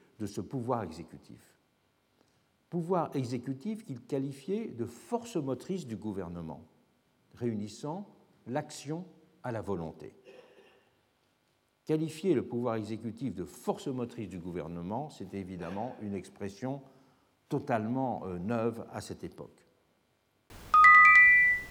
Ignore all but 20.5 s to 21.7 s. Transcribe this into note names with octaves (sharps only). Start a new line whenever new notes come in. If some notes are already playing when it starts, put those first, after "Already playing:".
D#6
B6
B6
D7
B6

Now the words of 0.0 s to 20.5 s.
de ce pouvoir exécutif. Pouvoir exécutif qu'il qualifiait de force motrice du gouvernement, réunissant l'action à la volonté. Qualifier le pouvoir exécutif de force motrice du gouvernement, c'était évidemment une expression totalement euh, neuve à cette époque.